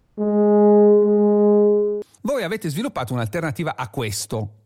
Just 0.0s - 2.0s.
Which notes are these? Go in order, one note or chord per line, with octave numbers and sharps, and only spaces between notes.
G#3
G#3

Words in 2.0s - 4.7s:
Voi avete sviluppato un'alternativa a questo.